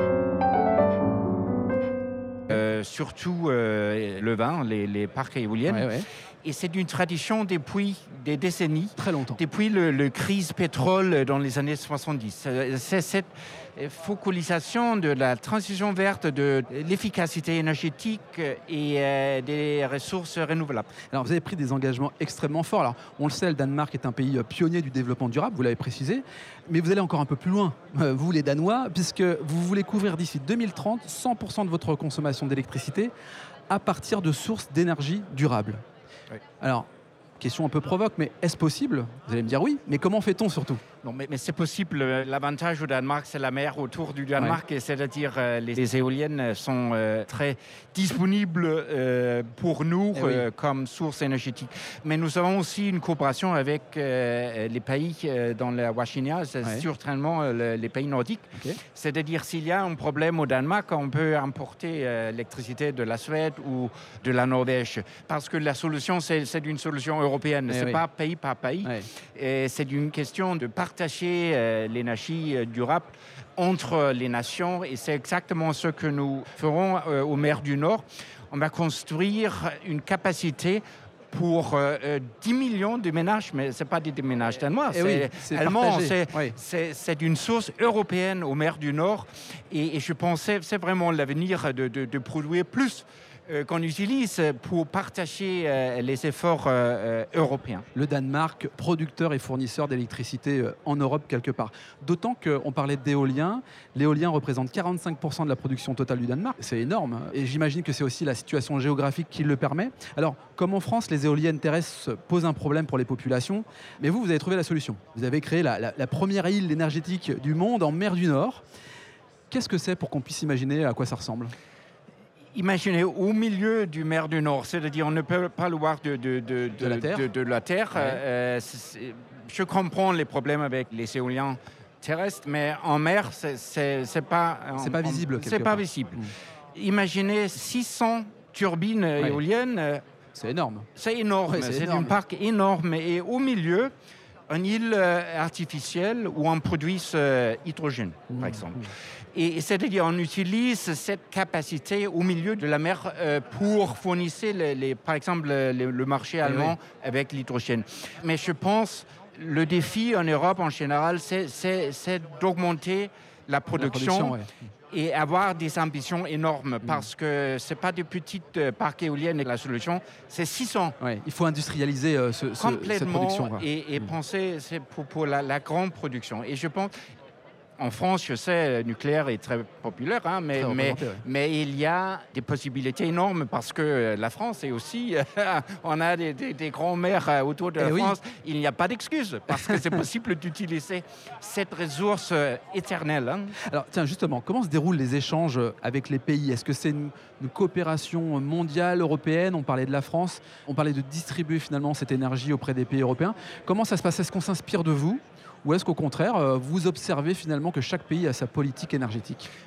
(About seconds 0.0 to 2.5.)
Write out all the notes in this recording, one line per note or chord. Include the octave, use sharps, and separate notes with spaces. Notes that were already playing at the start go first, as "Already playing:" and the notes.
Already playing: A1 F#2 C5
C4
F#2
G5
A3 F#5
E5
G2 D5
A1
F#3
B3
C5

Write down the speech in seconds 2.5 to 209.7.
euh, surtout euh, le vin, les, les parcs éoliennes. Ouais, ouais. Et c'est une tradition depuis des décennies. Très longtemps. Depuis le, le crise pétrole dans les années 70, Euh, c'est cette focalisation de la transition verte, de l'efficacité énergétique et euh, des ressources renouvelables. Alors vous avez pris des engagements extrêmement forts. Alors on le sait, le Danemark est un pays euh, pionnier du développement durable, vous l'avez précisé, mais vous allez encore un peu plus loin, euh, vous les Danois, puisque vous voulez couvrir d'ici 2030 100% de votre consommation d'électricité à partir de sources d'énergie durables. Alors, question un peu provoque, mais est-ce possible Vous allez me dire oui, mais comment fait-on surtout? Non, mais, mais c'est possible. L'avantage au Danemark, c'est la mer autour du Danemark, et c'est-à-dire euh, les, les éoliennes sont euh, très disponibles euh, pour nous Eh oui. euh, comme source énergétique. Mais nous avons aussi une coopération avec les pays dans la Washinia, c'est Ouais. certainement le- les pays nordiques. C'est-à-dire s'il y a un problème au Danemark, on peut importer l'électricité de la Suède ou de la Norvège, parce que la solution, c'est une solution européenne, Eh c'est oui. pas? Pays par pays. Ouais. C'est une question de partager euh, l'énergie euh, durable entre les nations et c'est exactement ce que nous ferons euh, au mer du Nord. On va construire une capacité pour euh, euh, 10 millions de ménages, mais ce pas des ménages danois, Eh oui, c'est allemand, partagé. c'est Oui. c'est- c'est une source européenne au mer du Nord et, et je pensais c'est vraiment l'avenir de, de- de produire plus qu'on utilise pour partager euh, les efforts euh, euh, européens. le Danemark, producteur et fournisseur d'électricité euh, en Europe quelque part. D'autant qu'on parlait d'éolien. L'éolien représente 45% de la production totale du Danemark. C'est énorme. Et j'imagine que c'est aussi la situation géographique qui le permet. Alors, comme en France, les éoliennes terrestres posent un problème pour les populations, mais vous, vous avez trouvé la solution. Vous avez créé la- la première île énergétique du monde en mer du Nord. Qu'est-ce que c'est pour qu'on puisse imaginer à quoi ça ressemble? Imaginez au milieu du mer du Nord, c'est-à-dire on ne peut pas le voir de, de, de, De la Terre. de- de la Terre. Ouais. Euh, je comprends les problèmes avec les éoliens terrestres, mais en mer, c'est- pas... C'est pas visible, C'est pas part. visible. Mm. Imaginez 600 turbines Ouais. éoliennes, euh, C'est énorme. c'est énorme. Ouais, c'est un parc énorme. Et au milieu, une île euh, artificielle où on produit ce hydrogène, Mmh. par exemple. Et c'est-à-dire, on utilise cette capacité au milieu de la mer euh, pour fournir, les, les- par exemple, le, le marché allemand avec l'hydrogène. Mais je pense le défi en Europe en général, c'est- d'augmenter la La production, ouais. Et avoir des ambitions énormes parce que c'est pas des petites euh, parcs éoliennes la solution, c'est 600 Ouais, Il faut industrialiser euh, ce- ce- cette complètement production. quoi. et, et Mm. penser c'est pour, pour la, la grande production. Et je pense, en France, je sais, le nucléaire est très populaire, hein, mais, Très mais, représenté, ouais. mais il y a des possibilités énormes parce que euh, la France est aussi, on a des, des, des grands mers euh, autour de la Eh oui. France. Il n'y a pas d'excuse parce que c'est possible d'utiliser cette ressource euh, éternelle. hein. Alors tiens, justement, comment se déroulent les échanges avec les pays? Est-ce que c'est une, une coopération mondiale, européenne? On parlait de la France, on parlait de distribuer finalement cette énergie auprès des pays européens. Comment ça se passe? Est-ce qu'on s'inspire de vous Ou est-ce qu'au contraire, euh, vous observez finalement que chaque pays a sa politique énergétique